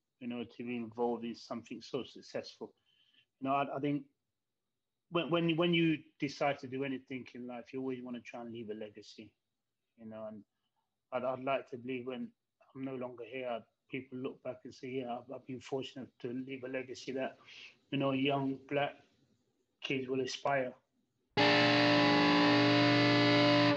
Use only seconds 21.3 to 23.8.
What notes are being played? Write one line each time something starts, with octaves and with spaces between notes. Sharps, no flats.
D4 G#4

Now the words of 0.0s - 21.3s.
You know, to be involved in something so successful. You know, I, I think when when when you decide to do anything in life, you always want to try and leave a legacy. You know, and I'd, I'd like to believe when I'm no longer here, people look back and say, yeah, I've, I've been fortunate to leave a legacy that, you know, young black kids will aspire